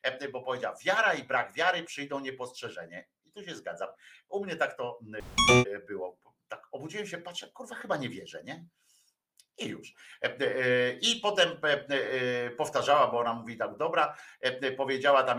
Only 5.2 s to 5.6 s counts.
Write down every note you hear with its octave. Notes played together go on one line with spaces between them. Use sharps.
C#6
B2 D6